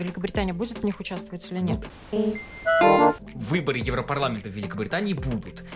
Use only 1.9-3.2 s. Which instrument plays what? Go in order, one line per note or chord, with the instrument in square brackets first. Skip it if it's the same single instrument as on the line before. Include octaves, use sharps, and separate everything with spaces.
[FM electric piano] G#3 A3
C7
[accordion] E5 F#6
[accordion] D#3 G3 [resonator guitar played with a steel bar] F4 [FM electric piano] A4 A5 F6
[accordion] D#3 A#3 D4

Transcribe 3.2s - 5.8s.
Ну, выборы Европарламента в Великобритании будут.